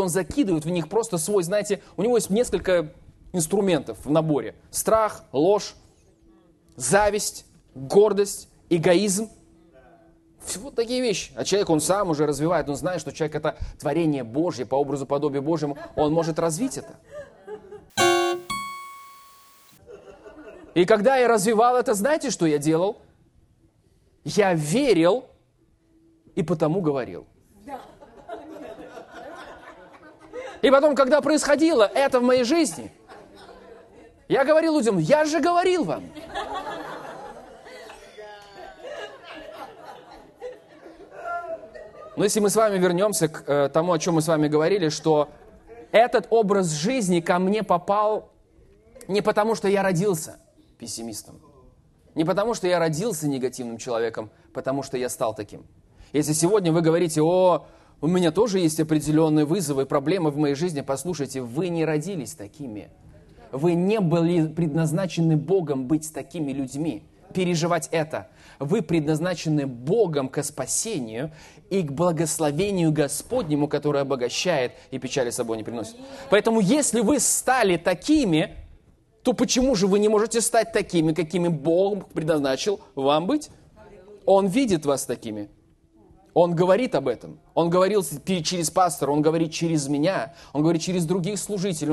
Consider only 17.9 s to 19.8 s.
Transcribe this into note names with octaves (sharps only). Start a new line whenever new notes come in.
F4 C#5 F#5 G5
C#6